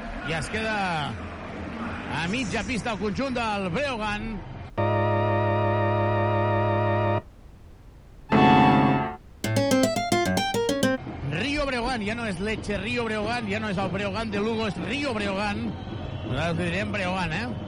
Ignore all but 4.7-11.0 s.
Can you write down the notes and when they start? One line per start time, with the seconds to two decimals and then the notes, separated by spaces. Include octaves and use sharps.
4.78 G#2 F4 D5 D#5 A#5
8.32 G#1 F2 C#3 A3 F#4 A5
9.44 A2
9.56 C#4
9.71 C4
9.83 E5
9.96 F5
10.12 F4
10.25 F#2
10.37 G5
10.54 A#4
10.69 C#4
10.83 C4